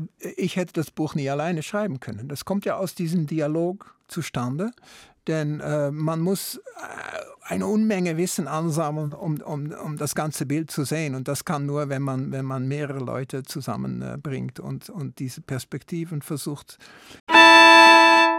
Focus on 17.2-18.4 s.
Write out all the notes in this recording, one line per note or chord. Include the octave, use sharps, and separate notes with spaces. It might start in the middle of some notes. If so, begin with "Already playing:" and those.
E4 A5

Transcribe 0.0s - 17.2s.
ich hätte das Buch nie alleine schreiben können. Das kommt ja aus diesem Dialog zustande, denn äh, man muss äh, eine Unmenge Wissen ansammeln, um, um, um das ganze Bild zu sehen. Und das kann nur, wenn man, wenn man mehrere Leute zusammenbringt und, und diese Perspektiven versucht,